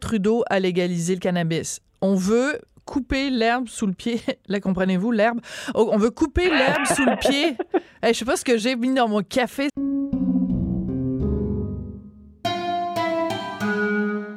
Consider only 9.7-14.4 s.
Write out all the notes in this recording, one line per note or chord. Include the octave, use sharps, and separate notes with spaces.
C#4
F#3 B3 C4
F1 B1 E2
C3
D2 G2 B2 G#3
F4
E4
G4
G#3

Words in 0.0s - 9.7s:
Trudeau a légalisé le cannabis. On veut couper l'herbe sous le pied. Là, comprenez-vous, l'herbe. Oh, on veut couper l'herbe sous le pied. je sais pas ce que j'ai mis dans mon café